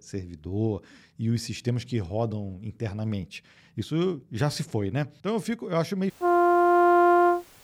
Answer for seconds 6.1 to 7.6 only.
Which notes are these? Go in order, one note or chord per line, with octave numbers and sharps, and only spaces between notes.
F4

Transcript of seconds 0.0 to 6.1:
servidor e os sistemas que rodam internamente. Isso já se foi, né? Então eu fico, eu acho meio